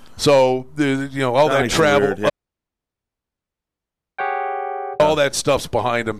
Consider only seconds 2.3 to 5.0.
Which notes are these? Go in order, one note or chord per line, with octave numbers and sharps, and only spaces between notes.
G4 G#4 C#5 F#5 G5